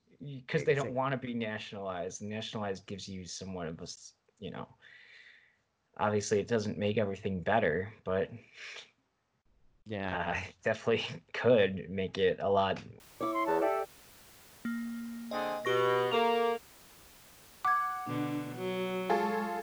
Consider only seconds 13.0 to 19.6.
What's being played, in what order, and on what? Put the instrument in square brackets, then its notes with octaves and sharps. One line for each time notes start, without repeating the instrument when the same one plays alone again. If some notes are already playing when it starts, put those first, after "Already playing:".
[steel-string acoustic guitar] E4 C#5 [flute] D6
[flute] C6
[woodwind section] E2 [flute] A5
[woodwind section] G4 A4 D5 [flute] E5
[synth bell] A#3
[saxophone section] D3 C4 G#4 [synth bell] D#5
[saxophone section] B2 [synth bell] G4 C#6 A#6
[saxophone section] A#3 [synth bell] A4 A#4 F7
[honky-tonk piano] F#5 [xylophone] D6 G#6
[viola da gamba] B2 D3 [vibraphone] D4
[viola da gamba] F#3 [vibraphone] F#4
[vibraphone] G#3 A5 C#6 [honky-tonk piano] F4 G#4 A4